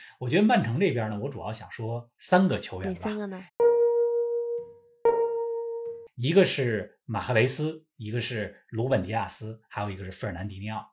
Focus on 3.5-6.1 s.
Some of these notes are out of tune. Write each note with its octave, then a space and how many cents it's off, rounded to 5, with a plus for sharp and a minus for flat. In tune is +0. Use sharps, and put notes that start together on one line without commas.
A#4 +20
A#4 -10